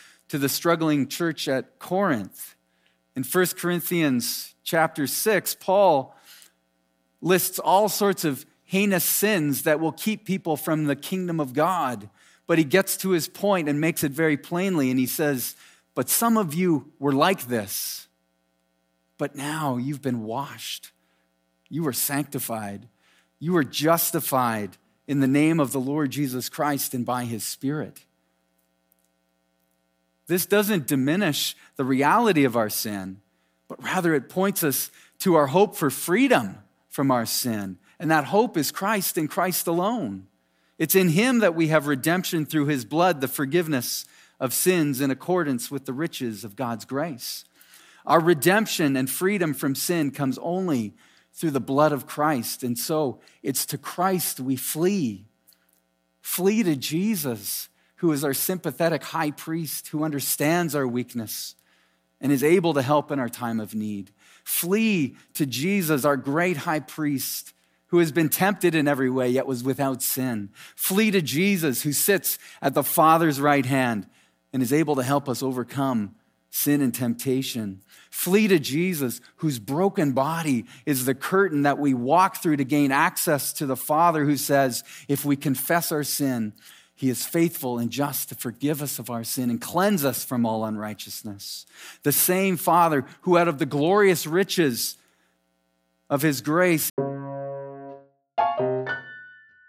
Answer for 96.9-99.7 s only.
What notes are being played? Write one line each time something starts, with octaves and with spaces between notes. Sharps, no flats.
C#3
F5 G#5 A5 C#6
C3 D#5
F#6 A6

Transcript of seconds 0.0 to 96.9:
to the struggling church at Corinth. In 1 Corinthians chapter 6, Paul lists all sorts of heinous sins that will keep people from the kingdom of God. But he gets to his point and makes it very plainly, and he says, But some of you were like this, but now you've been washed. You were sanctified. You were justified in the name of the Lord Jesus Christ and by his Spirit. This doesn't diminish the reality of our sin, but rather it points us to our hope for freedom from our sin. And that hope is Christ and Christ alone. It's in him that we have redemption through his blood, the forgiveness of sins in accordance with the riches of God's grace. Our redemption and freedom from sin comes only through the blood of Christ. And so it's to Christ we flee. Flee to Jesus, who is our sympathetic high priest, who understands our weakness and is able to help in our time of need. Flee to Jesus, our great high priest who has been tempted in every way, yet was without sin. Flee to Jesus, who sits at the Father's right hand and is able to help us overcome sin and temptation. Flee to Jesus, whose broken body is the curtain that we walk through to gain access to the Father, who says, if we confess our sin, he is faithful and just to forgive us of our sin and cleanse us from all unrighteousness. The same Father who, out of the glorious riches of His grace